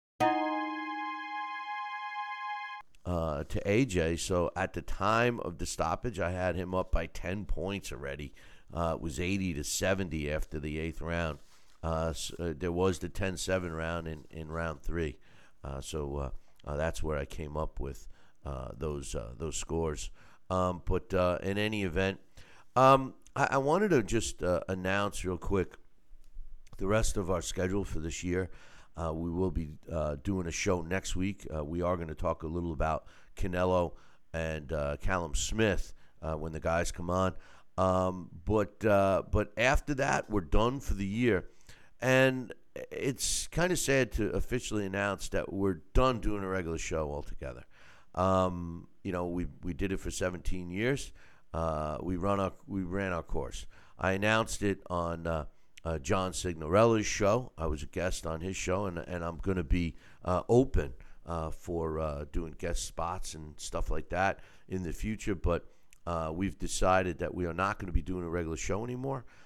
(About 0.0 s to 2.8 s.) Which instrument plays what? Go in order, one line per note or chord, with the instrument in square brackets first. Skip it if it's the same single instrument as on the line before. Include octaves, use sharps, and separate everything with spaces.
[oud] D#4 [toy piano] E4 F#5 [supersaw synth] G#5 C6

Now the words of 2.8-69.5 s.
uh, to AJ. So at the time of the stoppage, I had him up by ten points already. Uh, it was eighty to seventy after the eighth round. uh, so, uh, there was the 10-7 round in, in round three. Uh, so uh, uh, that's where I came up with those those scores. Um, but in any event, um, I, I, wanted to just announce real quick the rest of our schedule for this year. Uh, we will be uh, doing a show next week. Uh, we are going to talk a little about Canelo and Callum Smith when the guys come on. Um, but but after that, we're done for the year. And it's kind of sad to officially announce that we're done doing a regular show altogether. Um, you know, we we did it for 17 years. Uh, we run our we ran our course. I announced it on uh, uh, John Signorella's show. I was a guest on his show, and and I'm going to be uh, open uh, for uh, doing guest spots and stuff like that in the future. But we've decided that we are not going to be doing a regular show anymore.